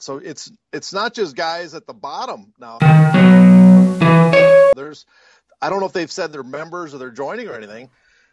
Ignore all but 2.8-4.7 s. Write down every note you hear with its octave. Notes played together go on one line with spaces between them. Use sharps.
D#3
F#3 B3
E3
C#5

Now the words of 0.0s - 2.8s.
So it's it's not just guys at the bottom now.